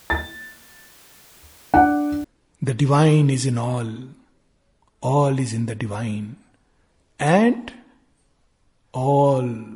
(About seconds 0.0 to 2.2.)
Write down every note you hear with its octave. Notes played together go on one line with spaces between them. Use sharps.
A6
D4 F#5